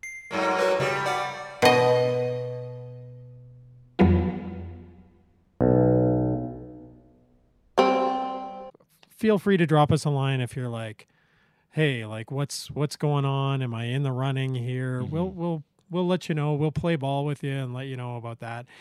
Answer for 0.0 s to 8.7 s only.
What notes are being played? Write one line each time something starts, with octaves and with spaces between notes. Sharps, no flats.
C7
G2 F#3 A#3
F#4 A#4 B4
G2 C#3 G3 F#4
D5 F#5 D6
B2 D#5
F2 E3 F#3 G3 B3 F4
B1
G3 C4